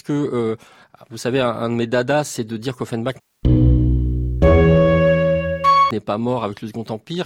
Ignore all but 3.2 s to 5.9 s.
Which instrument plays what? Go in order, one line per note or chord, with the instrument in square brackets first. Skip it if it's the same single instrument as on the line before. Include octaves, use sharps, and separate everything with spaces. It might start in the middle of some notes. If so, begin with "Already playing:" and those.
[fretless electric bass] B1
[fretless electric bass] E2 [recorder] C#5
[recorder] C#6